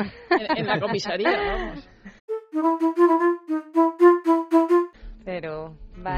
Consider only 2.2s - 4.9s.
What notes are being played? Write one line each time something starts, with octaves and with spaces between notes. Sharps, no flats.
A4
D#4
E4
E4
F4
E4
F4
D#4
E4
F4
E4
E4
F4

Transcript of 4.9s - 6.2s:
Pero, vaya.